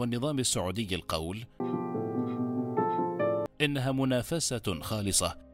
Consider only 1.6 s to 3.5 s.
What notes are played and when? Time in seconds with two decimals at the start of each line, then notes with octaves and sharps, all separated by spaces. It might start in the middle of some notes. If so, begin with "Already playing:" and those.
Already playing: B2 F3 G4
1.73 F3
1.94 A2
2.14 B2
2.36 B2
2.56 B2
2.77 F3 A4
2.98 F3
3.19 A2 D5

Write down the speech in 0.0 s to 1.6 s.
والنظام السعودي القول